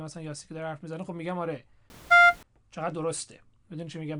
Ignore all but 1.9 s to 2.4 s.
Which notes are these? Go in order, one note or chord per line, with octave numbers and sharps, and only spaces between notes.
F5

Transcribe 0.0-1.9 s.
مثلا یاسی که داره حرف می‌زنه خب میگم آره